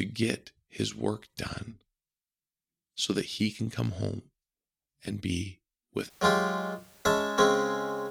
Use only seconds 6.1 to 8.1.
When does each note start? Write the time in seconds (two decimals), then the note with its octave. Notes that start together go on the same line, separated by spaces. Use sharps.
6.22 F#3 G#3 F4 G4
7.05 G#3 C#4 E5 A5
7.38 C#3 G#3 C4 C#4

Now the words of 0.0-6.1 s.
get his work done so that he can come home and be with